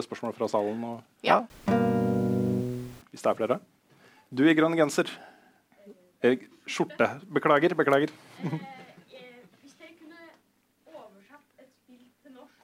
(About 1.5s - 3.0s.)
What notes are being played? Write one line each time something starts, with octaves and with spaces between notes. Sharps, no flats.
G2 B2 A#3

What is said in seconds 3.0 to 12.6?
Hvis det er flere. Du i grønn genser. Eh, Skjorte. Beklager, beklager. Hvis dere kunne oversatt et spill til norsk,